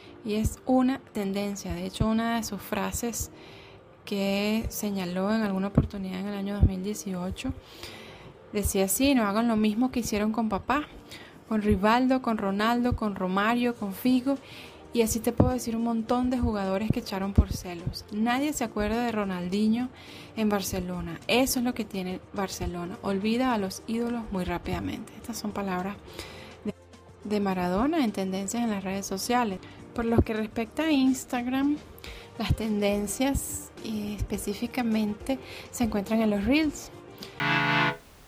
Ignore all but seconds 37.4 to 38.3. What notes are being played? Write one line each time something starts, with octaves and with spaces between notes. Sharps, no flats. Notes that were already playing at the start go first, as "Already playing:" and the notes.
Already playing: C#3 E3 A3 D4
E4
F4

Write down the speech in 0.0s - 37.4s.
y es una tendencia. De hecho, una de sus frases que señaló en alguna oportunidad en el año 2018 decía así, no hagan lo mismo que hicieron con papá, con Rivaldo, con Ronaldo, con Romario, con Figo, y así te puedo decir un montón de jugadores que echaron por celos. Nadie se acuerda de Ronaldinho en Barcelona. Eso es lo que tiene Barcelona. Olvida a los ídolos muy rápidamente. Estas son palabras de Maradona en tendencias en las redes sociales. Por lo que respecta a Instagram, las tendencias eh, específicamente se encuentran en los reels.